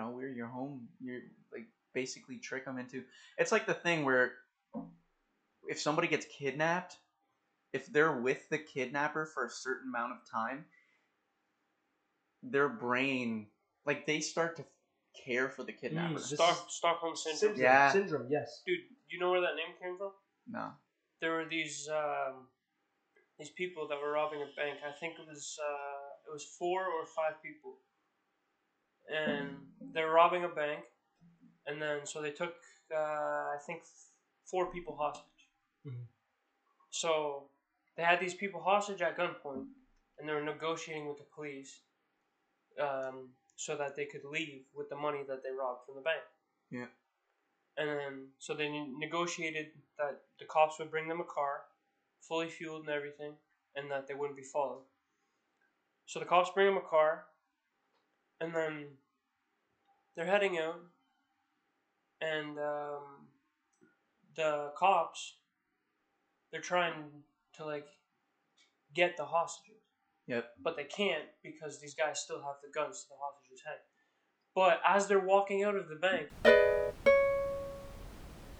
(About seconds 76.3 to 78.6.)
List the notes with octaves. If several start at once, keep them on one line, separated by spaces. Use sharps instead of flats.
G#4 B4 D5 D#5
C#5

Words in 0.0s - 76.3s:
know, we're your home." You're like basically trick them into. It's like the thing where if somebody gets kidnapped, if they're with the kidnapper for a certain amount of time, their brain like they start to care for the kidnapper. Mm, Stock, Stockholm syndrome. Syndrome. Yeah. Syndrome. Yes. Dude, you know where that name came from? No. There were these um, these people that were robbing a bank. I think it was uh, it was four or five people, and they were robbing a bank, and then so they took uh, I think four people hostage. Mhm. So they had these people hostage at gunpoint, and they were negotiating with the police, um, so that they could leave with the money that they robbed from the bank. Yeah. And then, so they negotiated that the cops would bring them a car, fully fueled and everything, and that they wouldn't be followed. So the cops bring them a car, and then they're heading out, and um, the cops they're trying to like get the hostages. Yep. But they can't because these guys still have the guns to the hostages' head. But as they're walking out of the bank